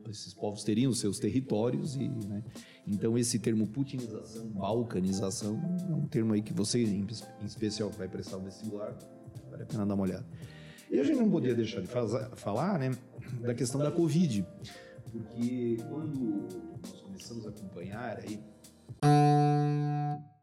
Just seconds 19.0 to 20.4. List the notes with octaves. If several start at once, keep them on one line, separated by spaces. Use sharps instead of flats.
D3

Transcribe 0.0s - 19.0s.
esses povos teriam seus territórios e, né? Então esse termo putinização, balcanização, é um termo aí que você, em especial, vai prestar o vestibular, vale a pena dar uma olhada. E a gente não podia deixar de falar, né? Da questão da Covid, porque quando nós começamos a acompanhar aí